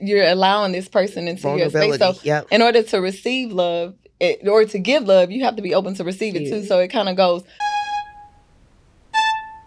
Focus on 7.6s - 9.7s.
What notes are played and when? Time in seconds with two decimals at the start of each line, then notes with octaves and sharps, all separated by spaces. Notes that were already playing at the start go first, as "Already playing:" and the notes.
Already playing: G#5
9.13 A5